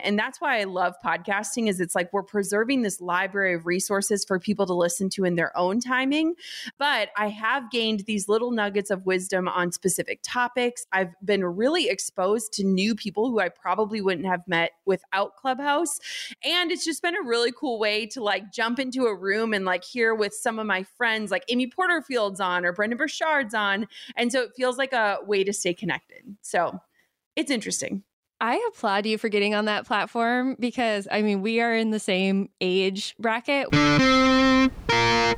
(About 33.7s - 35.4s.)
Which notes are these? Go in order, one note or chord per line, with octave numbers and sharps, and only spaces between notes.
D3 D4
C4
F4 A#4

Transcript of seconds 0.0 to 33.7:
And that's why I love podcasting is it's like we're preserving this library of resources for people to listen to in their own timing. But I have gained these little nuggets of wisdom on specific topics. I've been really exposed to new people who I probably wouldn't have met without Clubhouse. And it's just been a really cool way to like jump into a room and like hear with some of my friends, like Amy Porterfield's on or Brendon Burchard's on. And so it feels like a way to stay connected. So it's interesting. I applaud you for getting on that platform because I mean, we are in the same age bracket